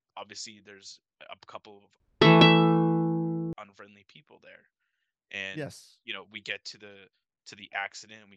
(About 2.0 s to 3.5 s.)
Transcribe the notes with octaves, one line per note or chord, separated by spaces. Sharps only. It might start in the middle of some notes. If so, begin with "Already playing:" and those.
E3 A3 E5
E5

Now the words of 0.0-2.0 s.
obviously there's a couple of